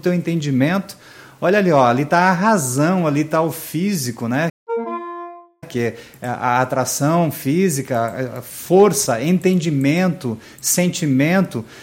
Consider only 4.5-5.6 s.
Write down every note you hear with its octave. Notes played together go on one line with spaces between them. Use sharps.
A#4
A#3
F4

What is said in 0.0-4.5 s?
teu entendimento. Olha ali, ó, ali está a razão, ali está o físico, né?